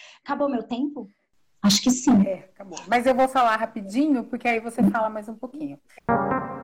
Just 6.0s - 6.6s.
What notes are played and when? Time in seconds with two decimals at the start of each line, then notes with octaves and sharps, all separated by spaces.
6.09 C#3 G3 A#3
6.31 C4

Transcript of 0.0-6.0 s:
Acabou meu tempo? Acho que sim. É, acabou. Mas eu vou falar rapidinho, porque aí você fala mais um pouquinho.